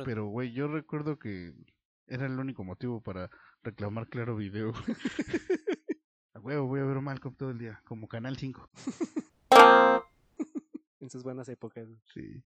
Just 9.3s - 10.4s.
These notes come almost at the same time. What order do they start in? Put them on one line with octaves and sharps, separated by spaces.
C4 A#3 F3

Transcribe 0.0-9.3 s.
pero, güey, yo recuerdo que era el único motivo para reclamar Claro Video. A huevo, voy a ver Malcolm todo el día, como Canal 5.